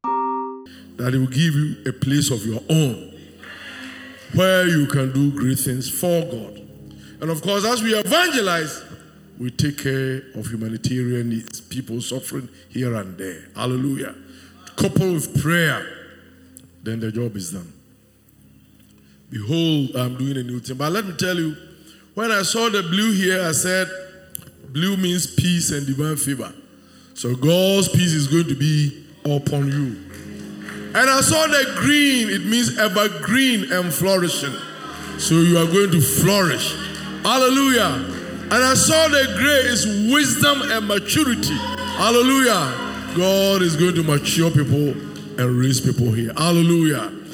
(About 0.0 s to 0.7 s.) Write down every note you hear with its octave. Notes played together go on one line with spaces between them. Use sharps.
C4 G4 A#5 D6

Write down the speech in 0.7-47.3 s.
that He will give you a place of your own where you can do great things for God. And of course, as we evangelize, we take care of humanitarian needs, people suffering here and there. Hallelujah. Coupled with prayer. then the job is done. Behold, I'm doing a new thing. But let me tell you, when I saw the blue here, I said, blue means peace and divine favor. So God's peace is going to be upon you. And I saw the green, it means evergreen and flourishing. So you are going to flourish. Hallelujah. And I saw the gray is wisdom and maturity. Hallelujah. God is going to mature people and raise people here. Hallelujah.